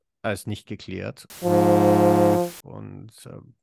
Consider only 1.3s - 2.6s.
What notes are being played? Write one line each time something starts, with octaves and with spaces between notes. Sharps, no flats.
G#2 F3